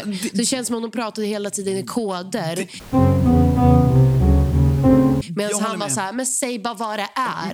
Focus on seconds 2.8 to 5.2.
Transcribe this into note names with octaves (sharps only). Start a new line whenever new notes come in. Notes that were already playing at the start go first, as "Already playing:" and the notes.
F#2 C#3 C4
E2 C#3 B3
E2 C#3 B3
C2 C3
D2 C#3 F#3
D#2 C#3
D2 C#3 C4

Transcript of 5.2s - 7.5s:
Medan han var med. så här, men säg bara vad det är.